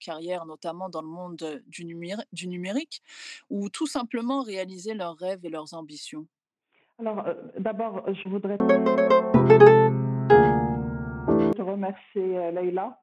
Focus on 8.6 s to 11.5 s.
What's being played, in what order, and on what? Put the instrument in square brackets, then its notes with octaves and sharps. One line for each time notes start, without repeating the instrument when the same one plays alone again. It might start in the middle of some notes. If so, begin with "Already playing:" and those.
Already playing: [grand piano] F#3 A3 C4
[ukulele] C#5
C5
C#5
C5
[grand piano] C3 F3 G#3 [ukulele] B4
[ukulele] A4
G#4
A4
[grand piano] D2 D3 F3 A#3 [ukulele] G#4
[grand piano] E3 A3 D4 G4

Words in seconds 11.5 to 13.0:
te remercier, euh, Leïla,